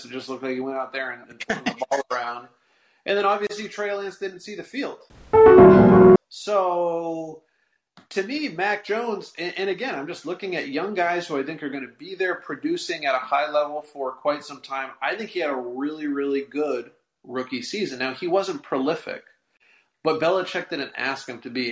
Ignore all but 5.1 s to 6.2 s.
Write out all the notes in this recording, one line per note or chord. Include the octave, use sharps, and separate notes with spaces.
A4
F#4
C2 F4
A#2 F3
F#4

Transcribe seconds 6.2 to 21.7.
So to me, Mac Jones, and, and again, I'm just looking at young guys who I think are going to be there producing at a high level for quite some time. I think he had a really, really good rookie season. Now he wasn't prolific, but Belichick didn't ask him to be.